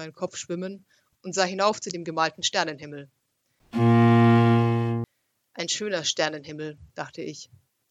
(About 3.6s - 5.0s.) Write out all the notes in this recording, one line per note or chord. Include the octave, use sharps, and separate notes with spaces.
A#2 A#3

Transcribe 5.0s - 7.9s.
Ein schöner Sternenhimmel, dachte ich.